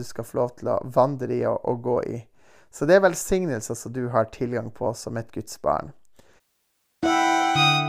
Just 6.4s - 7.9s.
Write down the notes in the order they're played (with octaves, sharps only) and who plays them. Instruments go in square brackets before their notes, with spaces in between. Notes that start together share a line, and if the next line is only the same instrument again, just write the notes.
[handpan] E4 E5 [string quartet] F#5 G5
[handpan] D3 [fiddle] D#6